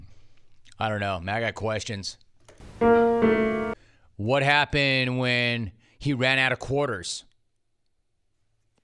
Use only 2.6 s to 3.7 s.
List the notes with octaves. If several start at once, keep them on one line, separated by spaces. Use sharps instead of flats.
A#3
A3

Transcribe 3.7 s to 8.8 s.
What happened when he ran out of quarters?